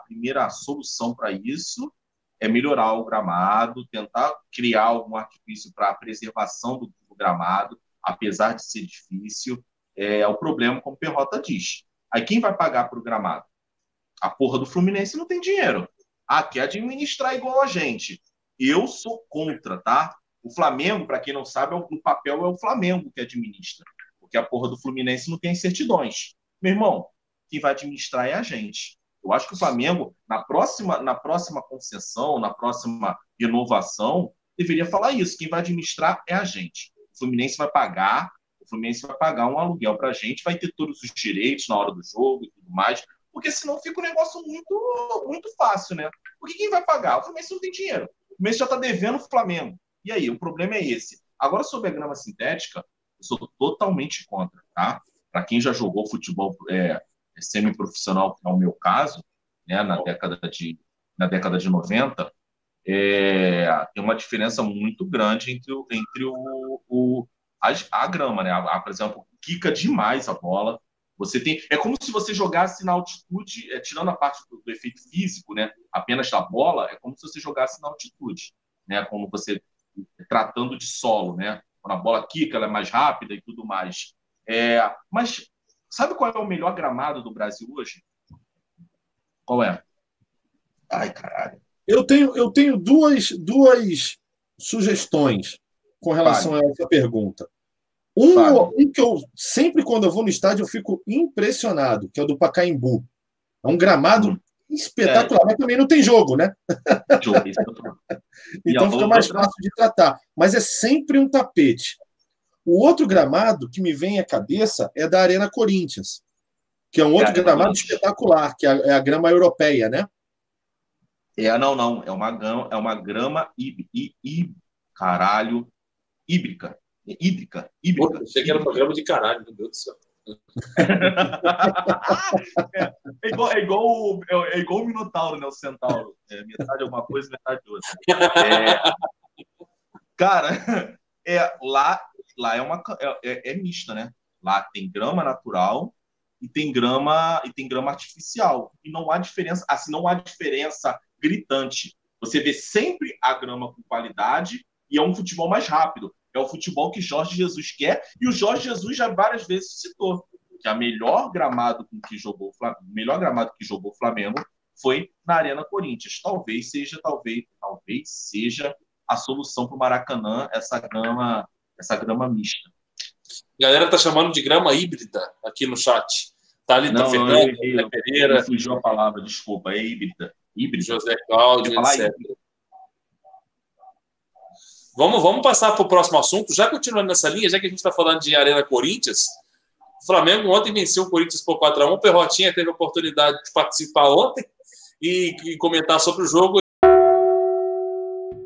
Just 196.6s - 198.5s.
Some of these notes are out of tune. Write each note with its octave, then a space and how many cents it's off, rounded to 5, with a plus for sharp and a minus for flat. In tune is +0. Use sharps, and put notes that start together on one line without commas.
F#4 +15 E5 +30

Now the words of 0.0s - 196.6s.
primeira solução para isso é melhorar o gramado, tentar criar algum artifício para a preservação do, do gramado, apesar de ser difícil. É, o problema, como o Perrota diz. Aí quem vai pagar para o gramado? A porra do Fluminense não tem dinheiro. Ah, quer administrar igual a gente. Eu sou contra, tá? O Flamengo, para quem não sabe, é o, o papel é o Flamengo que administra. Porque a porra do Fluminense não tem certidões. Meu irmão, quem vai administrar é a gente. Eu acho que o Flamengo, na próxima, na próxima concessão, na próxima renovação, deveria falar isso. Quem vai administrar é a gente. O Fluminense vai pagar, o Fluminense vai pagar um aluguel para a gente, vai ter todos os direitos na hora do jogo e tudo mais, porque senão fica um negócio muito, muito fácil, né? Porque quem vai pagar? O Fluminense não tem dinheiro. O Fluminense já está devendo o Flamengo. E aí, o problema é esse. Agora, sobre a grama sintética, eu sou totalmente contra, tá? Para quem já jogou futebol é, semi-profissional, que é o meu caso, né, na década de, na década de 90, é, tem uma diferença muito grande entre, entre o, o, a, a grama, né? A, a, por exemplo, quica demais a bola. Você tem, é como se você jogasse na altitude, é, tirando a parte do, do, efeito físico, né? Apenas da bola, é como se você jogasse na altitude, né? Como você tratando de solo, né? Quando a bola quica, ela é mais rápida e tudo mais. É, mas sabe qual é o melhor gramado do Brasil hoje? Qual é? Ai, caralho. Eu tenho, eu tenho duas, duas sugestões com relação vale. a essa pergunta. Um, um, que eu sempre, quando eu vou no estádio, eu fico impressionado, que é o do Pacaembu. É um gramado hum. espetacular, é. mas também não tem jogo, né? Jogo, então fica mais fácil de tratar. Mas é sempre um tapete. O outro gramado que me vem à cabeça é da Arena Corinthians, que é um outro é, gramado espetacular, que é a grama europeia, né? É, não, não. É uma grama, é uma grama caralho, híbrica. Hídrica. híbrica. Pô, achei que era uma grama de caralho, meu Deus do céu. é, é, igual, é, igual, é, igual o Minotauro, né? O Centauro. É, metade é uma coisa, metade outra. É, cara, é, lá, lá é, uma, é, é mista, né? Lá tem grama natural e tem grama e tem grama artificial. E não há diferença, assim, não há diferença gritante. Você vê sempre a grama com qualidade e é um futebol mais rápido. É o futebol que Jorge Jesus quer e o Jorge Jesus já várias vezes citou que a melhor gramado com que jogou o melhor gramado que jogou o Flamengo foi na Arena Corinthians. Talvez seja, talvez, talvez seja a solução para o Maracanã essa grama, essa grama mista. A galera tá chamando de grama híbrida aqui no chat. Tá ali, não, Fernando, não, eu, eu, Pereira. Fugiu a palavra, desculpa, é híbrida. híbrida. José Cláudio, etc. Híbrida. Vamos, vamos passar para o próximo assunto. Já continuando nessa linha, já que a gente está falando de Arena Corinthians, o Flamengo ontem venceu o Corinthians por 4x1. O Perrotinha teve a oportunidade de participar ontem e, e, comentar sobre o jogo,